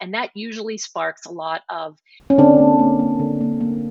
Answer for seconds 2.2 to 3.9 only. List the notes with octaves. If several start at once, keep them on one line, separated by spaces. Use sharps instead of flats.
C#4
D3 C4 D4
A#3
A#3
A#3
D3
A#3
A#3